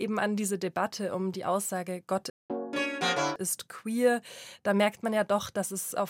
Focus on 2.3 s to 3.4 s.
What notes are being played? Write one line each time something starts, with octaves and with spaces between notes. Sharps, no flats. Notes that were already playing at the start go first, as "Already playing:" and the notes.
A#3 C#4 F#4
C#4 D4 C#5
F3 A#3 C4 G4 F#5
D3 E4 A4 C#5 F5